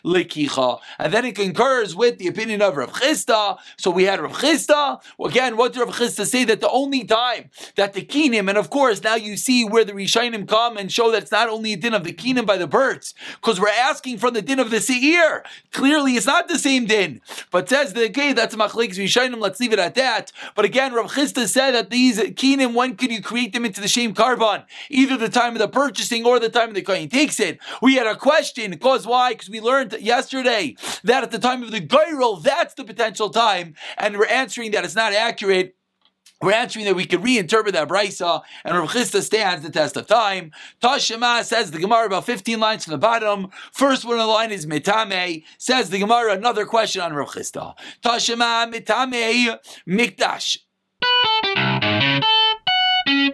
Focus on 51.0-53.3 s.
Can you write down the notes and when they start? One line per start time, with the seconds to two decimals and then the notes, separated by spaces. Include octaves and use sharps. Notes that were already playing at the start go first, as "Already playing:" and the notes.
51.03 B4
51.25 A4
51.44 G4
51.56 C2
51.82 G#2
52.00 C#3
52.22 A4
52.68 F#5
53.07 C#4